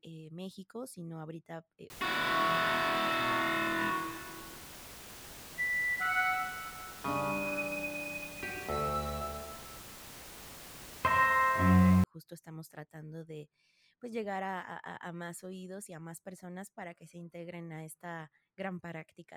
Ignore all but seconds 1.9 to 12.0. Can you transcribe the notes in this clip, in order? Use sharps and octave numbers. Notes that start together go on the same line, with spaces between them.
E4 F#4
B6
F#5 E6
C#3 G3 D4 D#7
E3
F#4 G4
D2 E6
C5 E5 A#5
F#2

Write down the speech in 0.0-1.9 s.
eh, México, sino ahorita eh,